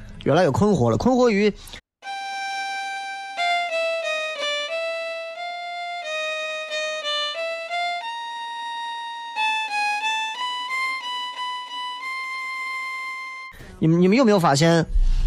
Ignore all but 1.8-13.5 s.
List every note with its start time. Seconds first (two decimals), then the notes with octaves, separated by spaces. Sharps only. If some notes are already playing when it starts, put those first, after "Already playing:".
2.04 G5
3.37 F5
3.70 E5
4.04 D#5
4.37 D5
4.70 E5
5.37 F5
6.03 D#5
6.70 D#5
7.03 D5
7.36 E5
7.70 F5
8.03 A#5
9.36 A5
9.69 G#5
10.02 A5
10.36 B5
10.70 C6
11.02 B5
11.36 B5
11.69 B5
12.03 C6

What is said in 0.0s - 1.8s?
越来越困惑了，困惑于